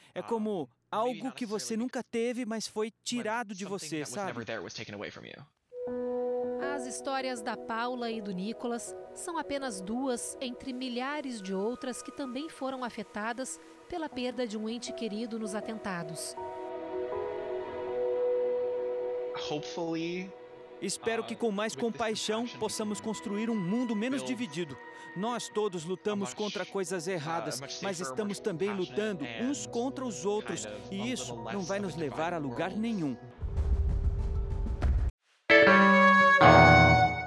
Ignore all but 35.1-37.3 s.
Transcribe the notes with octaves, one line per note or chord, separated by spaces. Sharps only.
E4 A4 D5
G3 C#5
E2 A#2 D#3 F#5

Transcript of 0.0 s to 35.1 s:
É como algo que você nunca teve, mas foi tirado de você, sabe? As histórias da Paula e do Nicolas são apenas duas entre milhares de outras que também foram afetadas pela perda de um ente querido nos atentados. Espero que com mais compaixão possamos construir um mundo menos dividido. Nós todos lutamos contra coisas erradas, mas estamos também lutando uns contra os outros, e isso não vai nos levar a lugar nenhum.